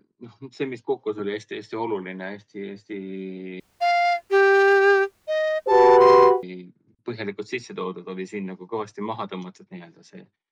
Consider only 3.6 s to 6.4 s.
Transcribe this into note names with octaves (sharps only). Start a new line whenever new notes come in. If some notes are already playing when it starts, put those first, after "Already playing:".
F5
G4
D#5
F#4 G4 B4 A5
C6